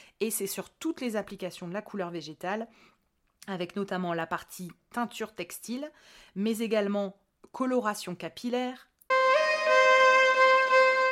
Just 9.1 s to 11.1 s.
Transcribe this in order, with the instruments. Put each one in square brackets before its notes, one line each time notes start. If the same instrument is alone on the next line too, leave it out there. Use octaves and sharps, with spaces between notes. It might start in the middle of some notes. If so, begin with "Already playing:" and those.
Already playing: [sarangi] C5
D#5
C5
C5
C5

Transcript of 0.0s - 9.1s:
et c'est sur toutes les applications de la couleur végétale avec notamment la partie teinture textile, mais également coloration capillaire,